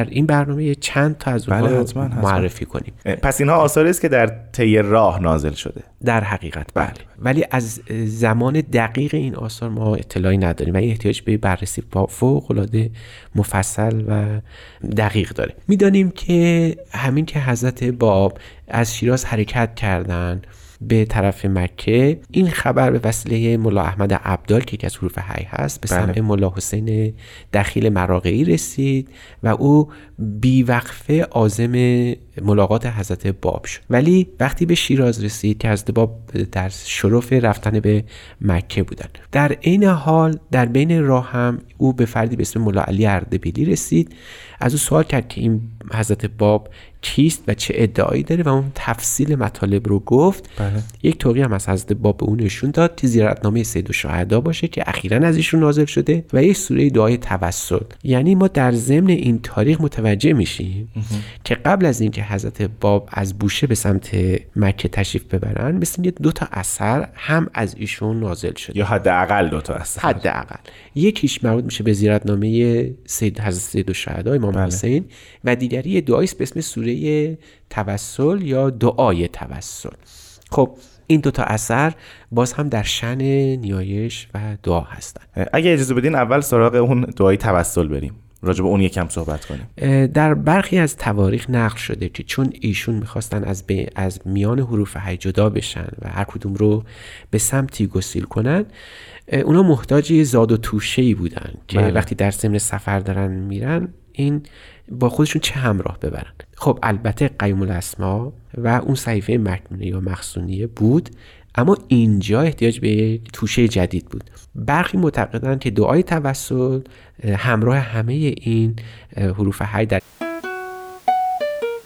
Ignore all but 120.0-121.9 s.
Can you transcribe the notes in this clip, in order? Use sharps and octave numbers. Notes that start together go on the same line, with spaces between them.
E4
F#4
F#5
D5
A#4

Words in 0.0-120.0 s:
این برنامه چند تا از اونها بله حتما معرفی کنیم. پس اینها آثاری است که در طی راه نازل شده. در حقیقت بله. ولی از زمان دقیق این آثار ما اطلاعی نداریم و این احتیاج به بررسی فوق العاده مفصل و دقیق داره. می‌دانیم که همین که حضرت باب از شیراز حرکت کردند به طرف مکه این خبر به وسیله ملا احمد عبدال که یکی از حروف حی هست به سمع بله. ملا حسین دخیل مراقعی رسید و او بیوقفه عازم ملاقات حضرت باب شد. ولی وقتی به شیراز رسید که حضرت باب در شرف رفتن به مکه بودن. در عین حال در بین راه هم او به فردی به اسم ملا علی اردبیلی رسید. از او سوال کرد که این حضرت باب کیست و چه ادعایی داره و اون تفصیل مطالب رو گفت. بله. یک توقی هم از حضرت باب به اون نشون داد که زیارتنامه سید و شهدا باشه که اخیرا از ایشون نازل شده و یک سوره دعای توسل یعنی ما در ضمن این تاریخ متوجه میشیم که قبل از اینکه حضرت باب از بوشه به سمت مکه تشریف ببرن مثل یه دو تا اثر هم از ایشون نازل شده. یا حداقل دو تا اثر. حداقل. یکیش مربوط میشه به زیارتنامه سید حضرت سید و شهدا امام بله. حسین و دیگری دعایی به اسم سوره توسل یا دعای توسل. خب این دوتا اثر باز هم در شن نیایش و دعا هستند اگه اجازه بدین اول سراغ اون دعای توسل بریم. راجع به اون یکم صحبت کنیم در برخی از تواریخ نقل شده که چون ایشون می‌خواستن از, به- از میان حروف هی جدا بشن و هر کدوم رو به سمتی گسیل کنن اونا محتاج زاد و توشه ای بودن که بله. وقتی در ضمن سفر دارن میرن این با خودشون چه همراه ببرن خب البته قیوم الاسما و اون صحیفه مکنونه یا مخصونیه بود اما اینجا احتیاج به توشه جدید بود. برخی معتقدن که دعای توسل اه، همراه همه این حروف حی در